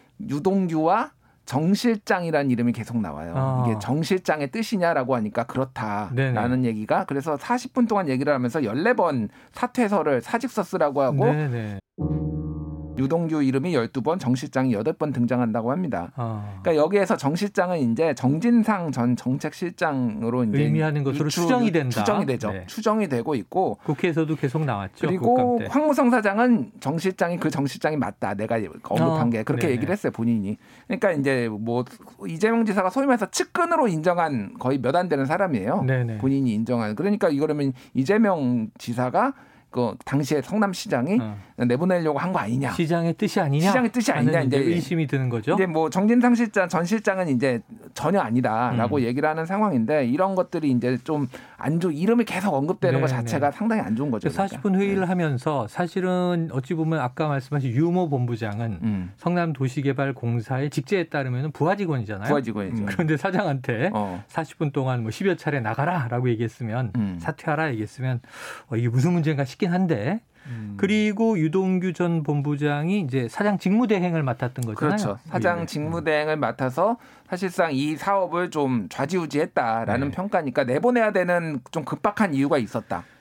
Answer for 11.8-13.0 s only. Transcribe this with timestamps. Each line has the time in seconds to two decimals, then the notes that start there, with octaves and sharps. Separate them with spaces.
11.98 D#2 D3 F3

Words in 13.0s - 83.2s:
유동규 이름이 12번, 정 실장이 8번 등장한다고 합니다. 아. 그러니까 여기에서 정 실장은 이제 정진상 전 정책실장으로 이제 의미하는 것으로 추, 정이 된다. 추정이 되죠. 네. 추정이 되고 있고 국회에서도 계속 나왔죠. 그리고 황무성 사장은 정 실장이 그 정 실장이 맞다. 내가 언급한 어. 게 그렇게 네네. 얘기를 했어요. 본인이. 그러니까 이제 뭐 이제 이재명 지사가 소위 말해서 측근으로 인정한 거의 몇 안 되는 사람이에요. 네네. 본인이 인정한. 그러니까 이거라면 이재명 지사가 그 당시에 성남시장이 어. 내보내려고 한 거 아니냐. 시장의 뜻이 아니냐. 시장의 뜻이 아니냐. 이제 의심이 드는 거죠. 이제 뭐 정진상 실장 전 실장은 이제 전혀 아니다라고 음. 얘기를 하는 상황인데 이런 것들이 이제 좀 안 좋. 이름이 계속 언급되는 것 네, 자체가 네. 상당히 안 좋은 거죠. 그러니까. 40분 회의를 네. 하면서 사실은 어찌 보면 아까 말씀하신 유모 본부장은 음. 성남도시개발공사에 직제에 따르면 부하 직원이잖아요. 부하 직원이죠. 음. 그런데 사장한테 어. 40분 동안 뭐 10여 차례 나가라라고 얘기했으면 음. 사퇴하라 얘기했으면 어, 이게 무슨 문제인가 싶게 싶긴 한데 음. 그리고 유동규 전 본부장이 이제 사장 직무대행을 맡았던 거잖아요. 그렇죠. 사장 예. 직무대행을 맡아서 사실상 이 사업을 좀 좌지우지했다라는 네. 평가니까 내보내야 되는 좀 급박한 이유가 있었다.